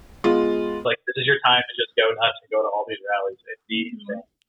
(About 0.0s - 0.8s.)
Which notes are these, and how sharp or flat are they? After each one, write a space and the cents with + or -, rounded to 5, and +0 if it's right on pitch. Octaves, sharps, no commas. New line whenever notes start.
G#3 +0 B3 +0 F4 +0